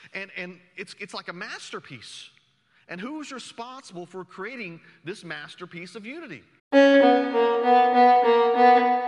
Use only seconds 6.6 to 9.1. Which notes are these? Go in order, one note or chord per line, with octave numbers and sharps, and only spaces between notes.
C#4
B3
A#3
B3
B3
A#3
B3